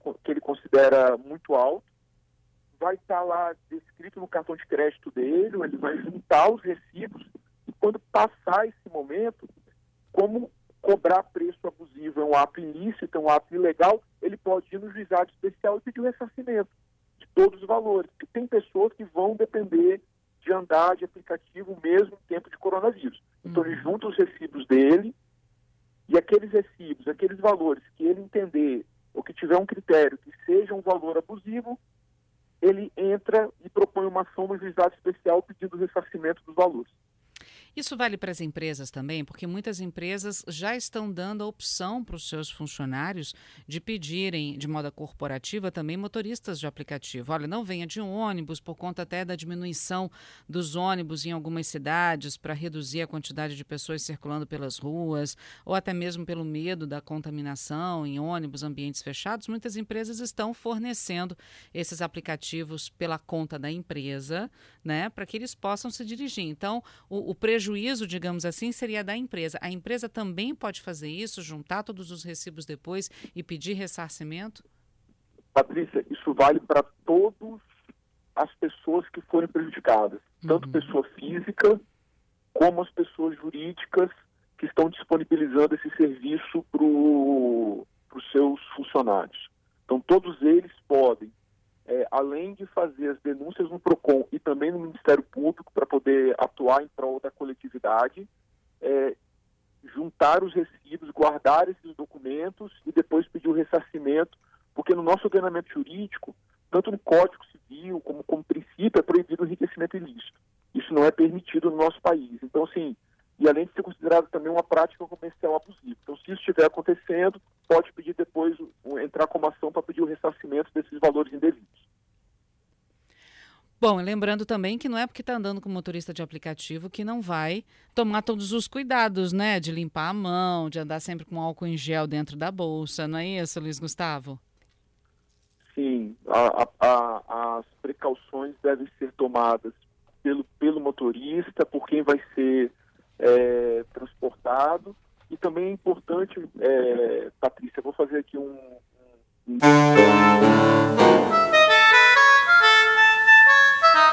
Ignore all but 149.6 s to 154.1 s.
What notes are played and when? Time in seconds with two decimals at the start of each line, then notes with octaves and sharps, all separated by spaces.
149.63 D3
149.96 G#2 A4
150.41 A2 D3
150.98 G#2 B2 D3 D#3 F3 A#3
151.31 E5
151.53 D#5
151.69 A4
151.93 B4
152.16 C#5
152.48 F5
152.62 A4
152.96 A5
153.27 A5
153.48 C#5
153.83 E5
153.95 D#4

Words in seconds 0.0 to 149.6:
que ele considera muito alto, vai estar lá descrito no cartão de crédito dele, ele vai juntar os recibos, e quando passar esse momento, como cobrar preço abusivo é um ato ilícito, é um ato ilegal, ele pode ir no juizado especial e pedir o ressarcimento de todos os valores, porque tem pessoas que vão depender de andar de aplicativo mesmo em tempo de coronavírus. Então ele uhum. junta os recibos dele e aqueles recibos, aqueles valores que ele entender ou que tiver um critério que seja um valor abusivo, ele entra e propõe uma ação no juizado especial pedindo o ressarcimento dos valores. Isso vale para as empresas também, porque muitas empresas já estão dando a opção para os seus funcionários de pedirem, de modo corporativa, também motoristas de aplicativo. Olha, não venha de ônibus por conta até da diminuição dos ônibus em algumas cidades para reduzir a quantidade de pessoas circulando pelas ruas, ou até mesmo pelo medo da contaminação em ônibus, ambientes fechados. Muitas empresas estão fornecendo esses aplicativos pela conta da empresa, né, para que eles possam se dirigir. Então, o, o prejuízo prejuízo, digamos assim, seria da empresa. A empresa também pode fazer isso, juntar todos os recibos depois e pedir ressarcimento? Patrícia, isso vale para todas as pessoas que forem prejudicadas, tanto uhum. pessoa física como as pessoas jurídicas que estão disponibilizando esse serviço para os seus funcionários. Então, todos eles podem, é, além de fazer as denúncias no PROCON e também no Ministério Público para poder atuar em prol da coletividade, é, juntar os recibos, guardar esses documentos e depois pedir o ressarcimento, porque no nosso ordenamento jurídico, tanto no Código Civil como como princípio, é proibido o enriquecimento ilícito. Isso não é permitido no nosso país. Então, assim, e além de ser considerado também uma prática comercial abusiva. Então, se isso estiver acontecendo, pode pedir depois, entrar como ação para pedir o ressarcimento desses valores indevidos. Bom, lembrando também que não é porque está andando com motorista de aplicativo que não vai tomar todos os cuidados, né? De limpar a mão, de andar sempre com álcool em gel dentro da bolsa, não é isso, Luiz Gustavo? Sim, a, a, as precauções devem ser tomadas pelo, pelo motorista, por quem vai ser é, transportado. E também é importante, é, Patrícia, vou fazer aqui um, um,